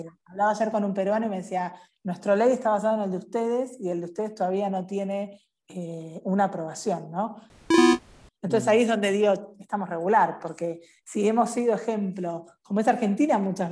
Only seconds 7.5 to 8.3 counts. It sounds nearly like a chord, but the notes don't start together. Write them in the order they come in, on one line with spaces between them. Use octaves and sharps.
E4 F4 B3